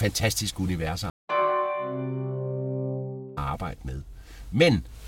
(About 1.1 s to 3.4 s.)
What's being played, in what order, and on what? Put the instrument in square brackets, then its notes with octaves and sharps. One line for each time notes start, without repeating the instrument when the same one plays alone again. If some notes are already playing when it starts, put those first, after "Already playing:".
[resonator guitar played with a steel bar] F#4 D5 G5 [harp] C6 E6 B6
[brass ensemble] C3 G3